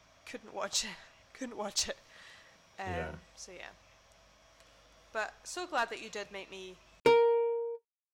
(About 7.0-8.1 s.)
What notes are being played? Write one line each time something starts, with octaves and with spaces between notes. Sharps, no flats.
A#4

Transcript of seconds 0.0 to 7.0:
couldn't watch it. couldn't watch it. Um, Yeah. so yeah. But so glad that you did make me